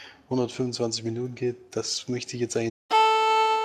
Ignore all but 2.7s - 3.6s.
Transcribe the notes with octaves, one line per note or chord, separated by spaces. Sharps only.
A4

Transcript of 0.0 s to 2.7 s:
125 Minuten geht, das möchte ich jetzt eigentlich